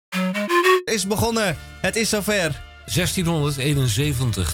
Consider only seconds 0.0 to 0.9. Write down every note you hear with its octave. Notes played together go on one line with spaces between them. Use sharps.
F#3
G#3
F4
F#4